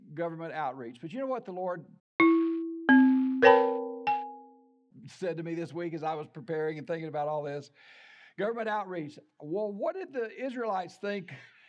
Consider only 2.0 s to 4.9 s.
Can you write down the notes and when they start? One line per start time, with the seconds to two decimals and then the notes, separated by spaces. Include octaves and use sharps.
2.20 E4
2.89 C4
3.42 A#4 B4 C#5 G5 A5 B5
4.07 G#5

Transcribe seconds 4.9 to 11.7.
said to me this week as I was preparing and thinking about all this? Government outreach. Well, what did the Israelites think